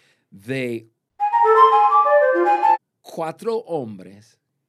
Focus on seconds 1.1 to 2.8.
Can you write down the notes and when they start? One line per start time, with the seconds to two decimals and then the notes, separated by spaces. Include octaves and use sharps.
1.20 G#5
1.32 A#5
1.44 A4
1.56 C6
1.72 G#5
1.90 D6
2.05 D5
2.21 C5
2.34 F4
2.45 G#5
2.62 A5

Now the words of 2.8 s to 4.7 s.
cuatro hombres